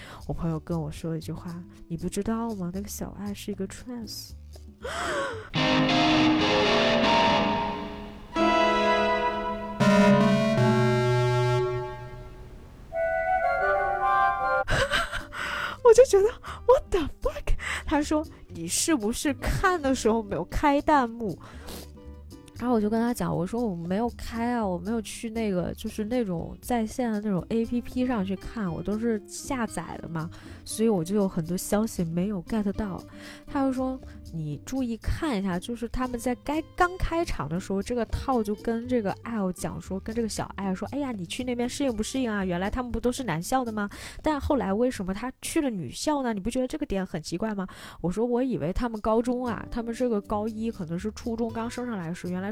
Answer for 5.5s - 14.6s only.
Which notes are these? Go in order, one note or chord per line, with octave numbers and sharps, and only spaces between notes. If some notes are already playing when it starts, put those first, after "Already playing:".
D#3 C4 D#4
B2 D#4 D#5 F5
F2 G#4 C5
A#3 F#4 C#5 D5 E5
F#2 G#3 D4 G#4 E5 A#5
G#3 E4 F4 B4 E5
C#3 G3 G#3
A3
B2
E5 F#5
C#5 F5 F6
G4 D5 F#6
F#4 G5
F5 G5 C6 D6
D4 C5 G5 F6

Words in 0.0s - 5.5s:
我朋友跟我说一句话：“你不知道吗？那个小爱是一个 trans。